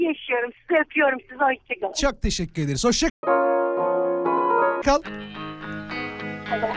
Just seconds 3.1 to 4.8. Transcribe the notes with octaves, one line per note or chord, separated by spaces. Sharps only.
A#3 C#4 F4 C#5 D#5
F3 B3 F4
G#3 C#4 F4 B4
B4
A#4
C#5 D#5